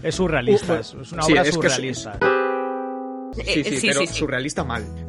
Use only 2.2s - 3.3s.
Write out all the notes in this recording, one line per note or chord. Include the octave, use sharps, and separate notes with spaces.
C4 G4 G#4 B4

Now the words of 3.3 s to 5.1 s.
sí, sí, pero surrealista mal.